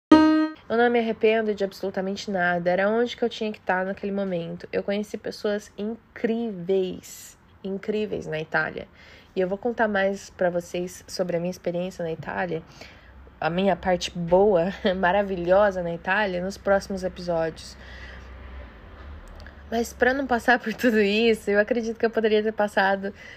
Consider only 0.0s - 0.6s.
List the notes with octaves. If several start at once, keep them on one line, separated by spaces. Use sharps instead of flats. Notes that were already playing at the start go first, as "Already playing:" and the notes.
D#4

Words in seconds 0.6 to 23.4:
Eu não me arrependo de absolutamente nada. Era onde que eu tinha que estar naquele momento. Eu conheci pessoas incríveis, incríveis na Itália. E eu vou contar mais para vocês sobre a minha experiência na Itália, a minha parte boa, maravilhosa na Itália nos próximos episódios. Mas para não passar por tudo isso, eu acredito que eu poderia ter passado,